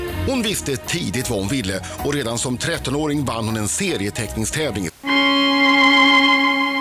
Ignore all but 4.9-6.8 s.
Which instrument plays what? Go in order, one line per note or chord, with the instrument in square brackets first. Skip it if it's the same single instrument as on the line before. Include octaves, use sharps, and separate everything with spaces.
[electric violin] C#4 C6